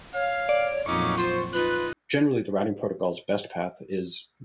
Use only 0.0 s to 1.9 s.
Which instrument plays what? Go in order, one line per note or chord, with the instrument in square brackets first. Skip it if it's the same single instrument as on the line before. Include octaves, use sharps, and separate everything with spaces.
[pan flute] C#5 [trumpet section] F5
[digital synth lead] D5
[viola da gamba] F2 A#2 F#3 [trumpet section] C#4 D#4 [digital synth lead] C#6 [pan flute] D6
[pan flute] F4 [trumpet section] C5
[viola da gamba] D#4 [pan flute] F4 [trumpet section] B4 [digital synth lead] F#6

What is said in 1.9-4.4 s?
generally the routing protocol's best path is